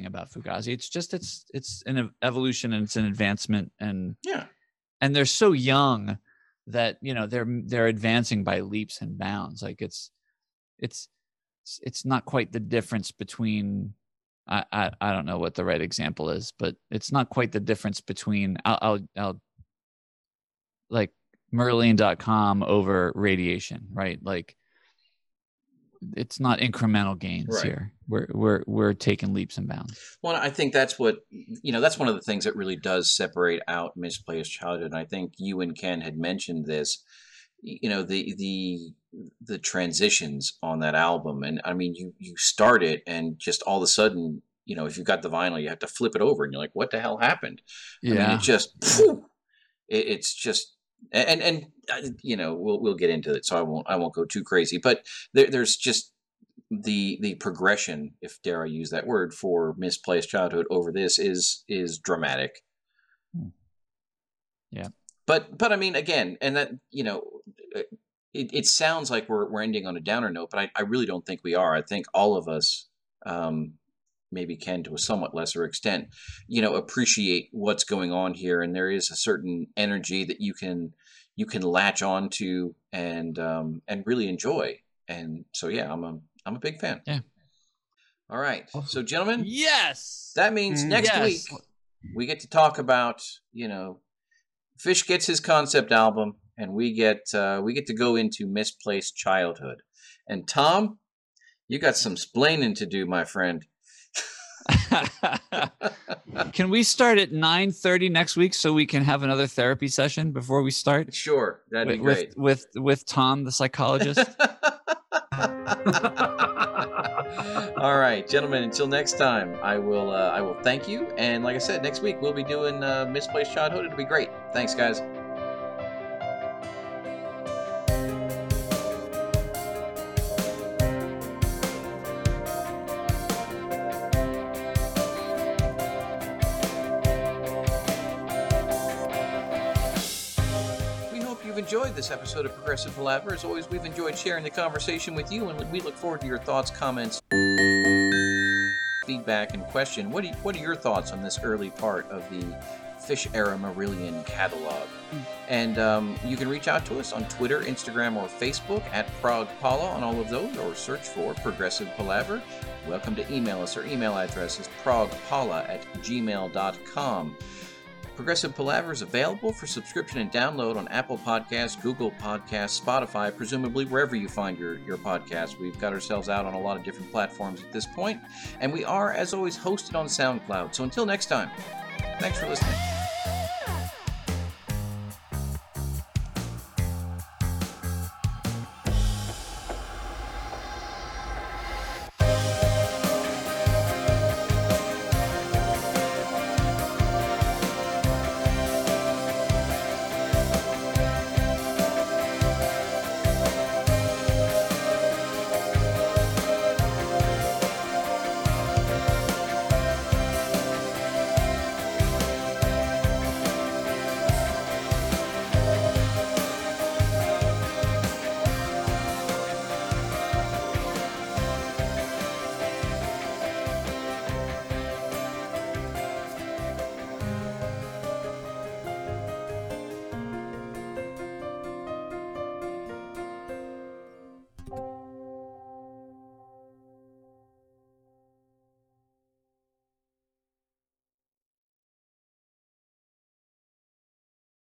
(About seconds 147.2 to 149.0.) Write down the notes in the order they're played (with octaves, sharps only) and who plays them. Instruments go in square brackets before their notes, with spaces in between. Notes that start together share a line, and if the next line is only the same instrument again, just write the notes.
[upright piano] G2 [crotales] A6
[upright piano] G2 [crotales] A#6
[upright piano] G2 [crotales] A#6
[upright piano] G2 [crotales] G6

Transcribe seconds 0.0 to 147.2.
about Fugazi. It's just it's it's an evolution and it's an advancement and Yeah, and they're so young that, you know, they're they're advancing by leaps and bounds. Like it's it's it's not quite the difference between I, I, I don't know what the right example is, but it's not quite the difference between I'll, I'll, I'll like Merlin.com over radiation, right? Like it's not incremental gains Right. here. We're, we're, we're taking leaps and bounds. Well, I think that's what you know. That's one of the things that really does separate out misplaced childhood. And I think you and Ken had mentioned this. You know the the the transitions on that album, and I mean, you you start it, and just all of a sudden, you know, if you've got the vinyl, you have to flip it over, and you're like, "What the hell happened?" I mean, it just phew, it, it's just and and uh, you know we'll we'll get into it, so I won't I won't go too crazy, but there, there's just the the progression, if dare I use that word, for misplaced childhood over this is is dramatic. Hmm. Yeah. But but I mean again, and that you know, it, it sounds like we're we're ending on a downer note, but I, I really don't think we are. I think all of us, um, maybe can to a somewhat lesser extent, you know, appreciate what's going on here, and there is a certain energy that you can you can latch on to and um, and really enjoy. And so yeah, I'm a I'm a big fan. Yeah. All right. So gentlemen, Yes. that means Mm. next Yes. week we get to talk about you know Fish gets his concept album, and we get uh, we get to go into misplaced childhood. And Tom, you got some splaining to do, my friend. can we start at 9.30 next week so we can have another therapy session before we start Sure, that'd be with, great. with with with tom the psychologist All right, gentlemen. Until next time, I will. Uh, I will thank you. And like I said, next week we'll be doing uh, misplaced childhood. It'll be great. Thanks, guys. This episode of Progressive Palaver. As always, we've enjoyed sharing the conversation with you, and we look forward to your thoughts, comments,